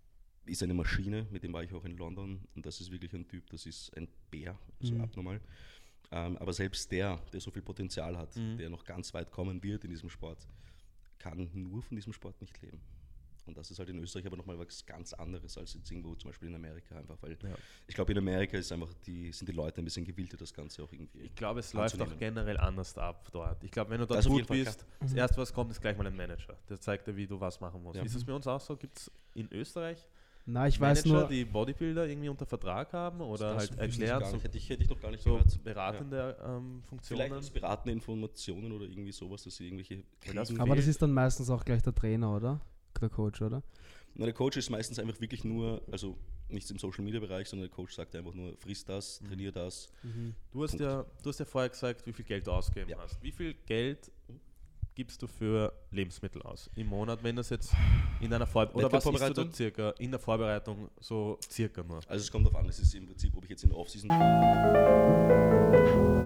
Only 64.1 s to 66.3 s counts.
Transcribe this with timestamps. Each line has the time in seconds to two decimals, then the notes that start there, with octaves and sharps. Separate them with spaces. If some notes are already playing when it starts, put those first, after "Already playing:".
Already playing: E3 G#5
64.20 A1 F5
64.42 A1 F5
64.53 F5
64.64 G#3 E5
64.75 D5
64.86 A1 C5
65.08 E3
65.30 A1 B4
65.51 G#2 A4
65.73 E2 B4
65.95 E1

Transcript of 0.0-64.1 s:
ist eine Maschine, mit dem war ich auch in London und das ist wirklich ein Typ, das ist ein Bär, so Mhm. abnormal. Ähm, aber selbst der, der so viel Potenzial hat, Mhm. der noch ganz weit kommen wird in diesem Sport, kann nur von diesem Sport nicht leben. Und das ist halt in Österreich aber nochmal was ganz anderes als jetzt irgendwo zum Beispiel in Amerika einfach, weil Ja. ich glaube in Amerika ist einfach die, sind die Leute ein bisschen gewillter, das Ganze auch irgendwie. Ich glaube, es läuft auch generell anders ab dort. Ich glaube, wenn du dort Das gut bist, das Mhm. erste, was kommt, ist gleich mal ein Manager. Der zeigt dir, wie du was machen musst. Ja. Ist es bei uns auch so? Gibt es in Österreich Nein, ich weiß Manager, nur, die Bodybuilder irgendwie unter Vertrag haben oder halt gar so. Hätte, ich, hätte ich noch gar nicht so gehört. beratende ähm, Vielleicht Funktionen? als beratende Informationen oder irgendwie sowas, dass sie irgendwelche das aber das ist dann meistens auch gleich der Trainer, oder? Der Coach, oder? Na, der Coach ist meistens einfach wirklich nur, also nichts im Social Media Bereich, sondern der Coach sagt einfach nur, friss das, trainier das. Du hast, Punkt. ja, du hast ja vorher gesagt, wie viel Geld du ausgegeben Ja. hast. Wie viel Geld gibst du für Lebensmittel aus im Monat, wenn das jetzt in einer Vor oder was isst du da circa in der Vorbereitung so circa nur? Also es kommt darauf an, es ist im Prinzip, ob ich jetzt in der Offseason